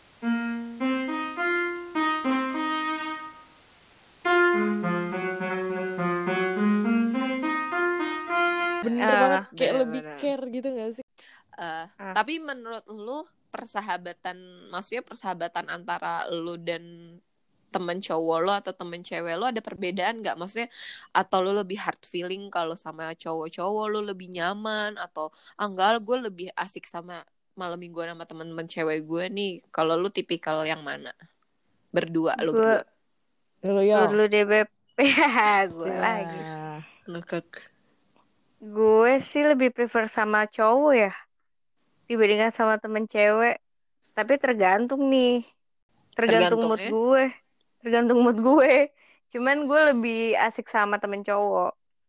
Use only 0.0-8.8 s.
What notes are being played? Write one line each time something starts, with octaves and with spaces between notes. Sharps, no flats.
A#3
C4
D#4
F4
D#4
C4
D#4
F4
G#3
F3
F#3
F#3
F#3
F3
F#3
G#3
A#3
C4
D#4
F4
D#4
F4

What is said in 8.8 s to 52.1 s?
Bener Ah, banget kayak bener, lebih bener. care gitu gak sih? Eh, Ah. Tapi menurut lu persahabatan, maksudnya persahabatan antara lu dan temen cowok lo atau temen cewek lo ada perbedaan nggak? Maksudnya atau lu lebih hard feeling kalau sama cowok-cowok lu lebih nyaman atau ah, enggak gue lebih asik sama malam mingguan sama temen-temen cewek gue nih. Kalau lu tipikal yang mana? Berdua lu Gue- berdua. Lu Lu ya. dulu deh beb. Ya, gue lagi. Ngekek. Gue sih lebih prefer sama cowok ya dibandingkan sama temen cewek. Tapi tergantung nih. Tergantung mood Tergantungnya? gue. Tergantung mood gue. Cuman gue lebih asik sama temen cowok.